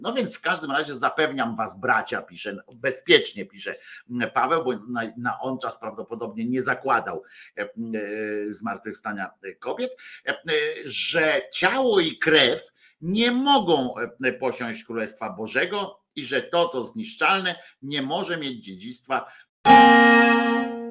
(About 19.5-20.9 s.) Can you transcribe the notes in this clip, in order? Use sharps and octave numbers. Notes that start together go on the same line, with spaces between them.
A#3 C4 G#5